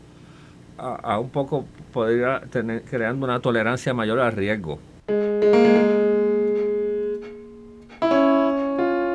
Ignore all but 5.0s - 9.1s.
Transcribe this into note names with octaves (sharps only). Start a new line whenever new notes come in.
G#3
G#3
A#3
G#3
G#3
E4
C#4
F4